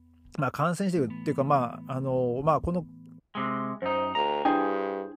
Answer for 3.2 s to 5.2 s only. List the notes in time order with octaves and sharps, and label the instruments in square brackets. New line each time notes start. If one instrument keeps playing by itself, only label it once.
[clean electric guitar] C3 G#3
[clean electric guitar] F#2 D#4 [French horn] C5
[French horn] D2 [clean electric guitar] A#5
[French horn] G2 [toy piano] D4 E4 G5 [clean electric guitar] G#4 C5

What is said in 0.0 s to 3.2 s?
まあ、感染しているっていうか、まあ、あの、まあ、この、